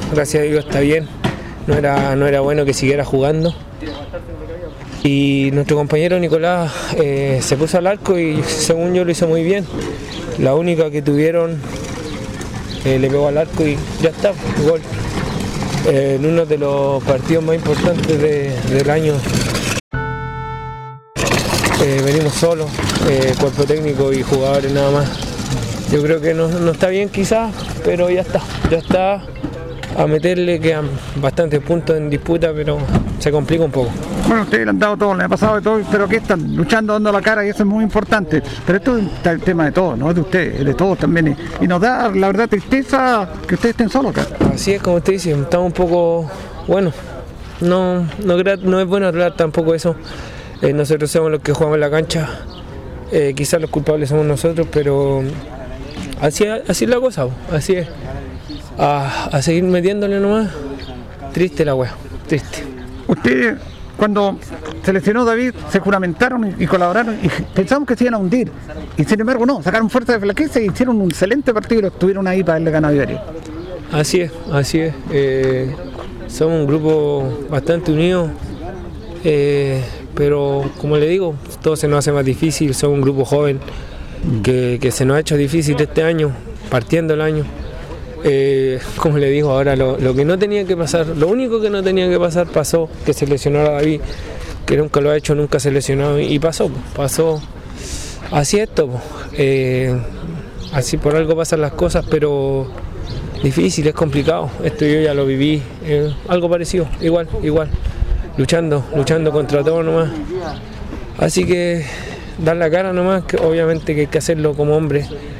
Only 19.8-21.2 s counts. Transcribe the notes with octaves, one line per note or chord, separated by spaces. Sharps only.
E1 C3 A4 F#6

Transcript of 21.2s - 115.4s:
eh, venimos solos, eh, cuerpo técnico y jugadores nada más. Yo creo que no, no está bien quizás, pero ya está, ya está. A meterle quedan bastantes puntos en disputa, pero se complica un poco. Bueno, ustedes le han dado todo, le ha pasado de todo, pero que están luchando, dando la cara y eso es muy importante. Pero esto es el tema de todos, no es de ustedes, es de todos también. Y, nos da, la verdad, tristeza que ustedes estén solos acá. Así es como usted dice, estamos un poco, bueno, no, no, no es bueno hablar tampoco eso. Eh, nosotros somos los que jugamos en la cancha, eh, quizás los culpables somos nosotros, pero así, así es la cosa, así es. A, a seguir metiéndole nomás, triste la wea, triste. Ustedes, cuando se lesionó David, se juramentaron y, colaboraron y pensamos que se iban a hundir. Y sin embargo, no, sacaron fuerza de flaqueza y hicieron un excelente partido y lo estuvieron ahí para darle ganar a diario. Así es, así es. Eh, somos un grupo bastante unido, eh, pero como le digo, todo se nos hace más difícil. Somos un grupo joven que se nos ha hecho difícil este año, partiendo el año. Eh, como le digo ahora, lo, que no tenía que pasar, lo único que no tenía que pasar pasó, que se lesionara David, que nunca lo ha hecho, nunca se lesionó y pasó, po, pasó. Así es esto, po. Eh, así por algo pasan las cosas, pero difícil, es complicado. Esto yo ya lo viví, eh, algo parecido, igual, igual. Luchando, luchando contra todo nomás. Así que dar la cara nomás, que obviamente que hay que hacerlo como hombres,